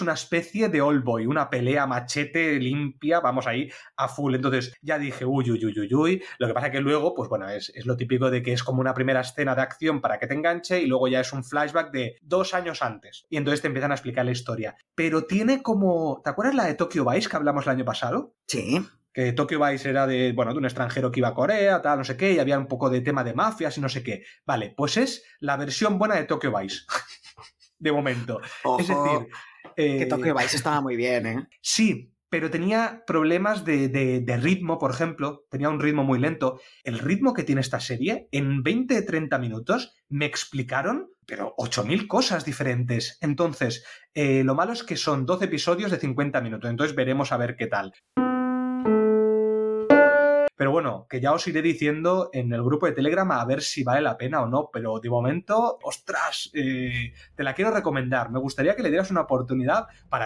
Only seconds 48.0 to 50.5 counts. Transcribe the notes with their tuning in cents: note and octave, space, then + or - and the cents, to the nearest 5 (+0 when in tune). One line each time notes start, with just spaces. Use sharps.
B3 +45
A3 -25
D4 -25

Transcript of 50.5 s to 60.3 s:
Pero bueno, que ya os iré diciendo en el grupo de Telegram a ver si vale la pena o no. Pero de momento, ostras, eh, te la quiero recomendar. Me gustaría que le dieras una oportunidad para